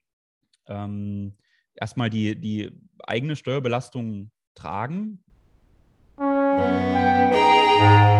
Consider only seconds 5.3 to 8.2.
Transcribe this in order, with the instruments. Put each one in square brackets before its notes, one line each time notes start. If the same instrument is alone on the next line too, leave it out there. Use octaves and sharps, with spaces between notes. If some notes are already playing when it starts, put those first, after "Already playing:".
[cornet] C#4
[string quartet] F#2 B3
[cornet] G5
[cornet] D#4 [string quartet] G#4 G5 A#5
[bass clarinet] G#2 [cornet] D#4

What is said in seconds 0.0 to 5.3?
ähm, erstmal die, die eigene Steuerbelastung tragen.